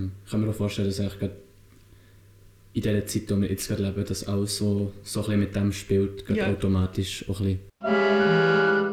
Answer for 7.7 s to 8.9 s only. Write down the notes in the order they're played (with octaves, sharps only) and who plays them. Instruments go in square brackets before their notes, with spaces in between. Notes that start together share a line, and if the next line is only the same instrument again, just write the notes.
[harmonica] G3 C#4 F5 [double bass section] G#3 [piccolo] E5
[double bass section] E3 G#3 [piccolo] F#6